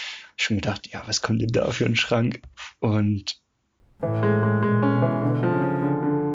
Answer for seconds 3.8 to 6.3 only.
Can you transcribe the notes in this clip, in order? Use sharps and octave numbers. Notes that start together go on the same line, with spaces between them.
A2 E3
G#3
G#3
A#2 G#3
C#4
B2
E3
B2 D3
F3
C#3
F3
D3
D3